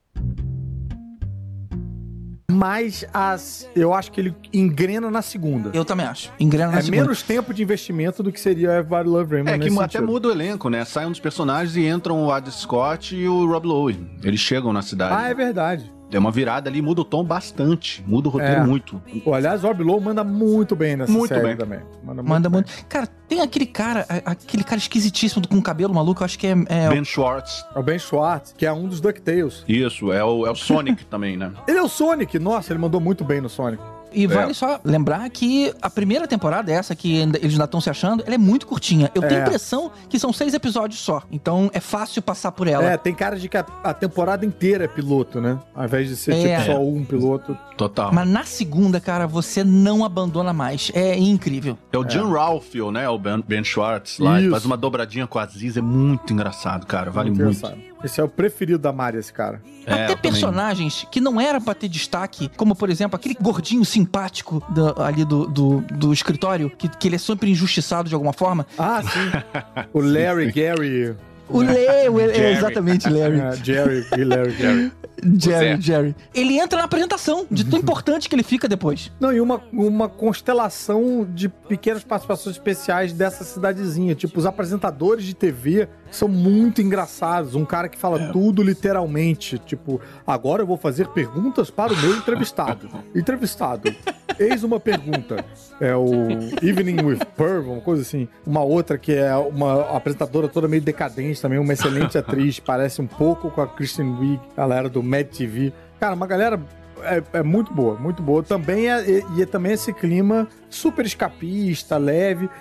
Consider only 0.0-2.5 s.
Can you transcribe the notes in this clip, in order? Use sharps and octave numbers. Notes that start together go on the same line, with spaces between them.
D#1 B1
C2 F2
A#3
G2
A#1 F3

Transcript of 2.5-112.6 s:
é. Mas as, eu acho que ele engrena na segunda. Eu também acho. Engrena na é segunda. menos tempo de investimento do que seria Everybody Loves Raymond É que até sentido. muda o elenco, né? Saem um dos personagens e entram o Adam Scott e o Rob Lowe. Eles chegam na cidade. Ah, é verdade. É uma virada ali, muda o tom bastante. Muda o roteiro É. muito. Pô, aliás, o Rob Lowe manda muito bem nessa Muito série bem. também. Manda muito. Manda bem. muito. Cara, tem aquele cara, aquele cara esquisitíssimo com cabelo maluco, eu acho que é. é Ben Schwartz. É o Ben Schwartz, que é um dos DuckTales. Isso, é o, é o Sonic também, né? Ele é o Sonic. Nossa, ele mandou muito bem no Sonic. E vale só lembrar que a primeira temporada, essa que ainda- eles ainda estão se achando, ela é muito curtinha. Eu tenho É. a impressão que são seis episódios só. Então é fácil passar por ela. É, tem cara de que a, a temporada inteira é piloto, né? Ao invés de ser É. tipo só um piloto. Total. Mas na segunda, cara, você não abandona mais. É incrível. É o John Ralphio, né? O Ben, ben Schwartz lá. Ele faz uma dobradinha com a Aziz. É muito engraçado, cara. Vale muito. engraçado. Esse é o preferido da Mari, esse cara. É, Até eu também. personagens que não era pra ter destaque, como por exemplo aquele gordinho simpático do- ali do, do, do escritório, que, que ele é sempre injustiçado de alguma forma. Ah, sim. o Larry, Gary. O Leo, exatamente, Larry. é, Jerry e Larry, Gary. Jerry. Jerry. Ele entra na apresentação, de tão importante que ele fica depois. Não, e uma, uma constelação de pequenas participações especiais dessa cidadezinha. Tipo, os apresentadores de TV são muito engraçados. Um cara que fala tudo literalmente. Tipo, agora eu vou fazer perguntas para o meu entrevistado. Entrevistado. Eis uma pergunta. É o Evening with Pearl, uma coisa assim. Uma outra que é uma apresentadora toda meio decadente também, uma excelente atriz. Parece um pouco com a Kristen Wiig, galera do Mad TV. Cara, uma galera é, é muito boa, muito boa. Também é, e, e é também esse clima super escapista, leve.